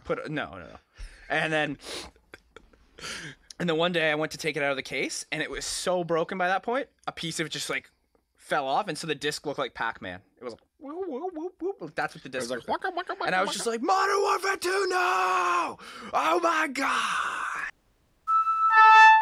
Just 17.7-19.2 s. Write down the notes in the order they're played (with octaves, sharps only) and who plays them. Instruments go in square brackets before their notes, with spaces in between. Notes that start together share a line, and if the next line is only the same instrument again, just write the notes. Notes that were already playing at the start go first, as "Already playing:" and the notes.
[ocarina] E6
[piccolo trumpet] A5